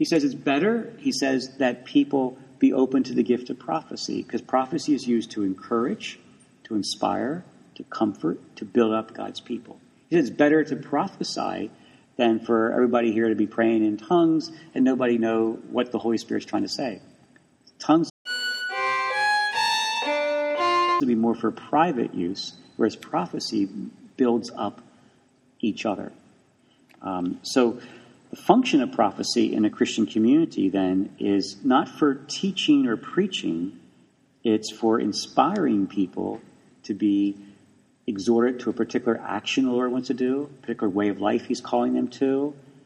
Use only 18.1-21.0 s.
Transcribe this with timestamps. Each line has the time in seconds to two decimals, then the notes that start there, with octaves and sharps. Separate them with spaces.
18.27 F#6
18.71 G4 C5
19.12 G#5
19.54 A5 A#5
20.05 D4
20.57 F4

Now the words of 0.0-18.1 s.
says it's better, he says, that people be open to the gift of prophecy, because prophecy is used to encourage, to inspire, to comfort, to build up God's people. He says it's better to prophesy than for everybody here to be praying in tongues and nobody know what the Holy Spirit's trying to say. Tongues